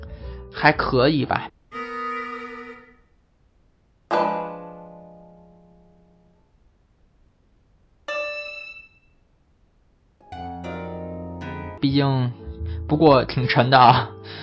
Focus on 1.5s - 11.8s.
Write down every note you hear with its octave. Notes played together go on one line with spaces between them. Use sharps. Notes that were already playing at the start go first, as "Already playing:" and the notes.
B3 A#4 D#6
F3 G#3 D4 B4 B5
D5 E6
G#5
F2 F#5
F#3 C4 D#4 F4 A#4 D5
D3 G#3 B3 F#5 B5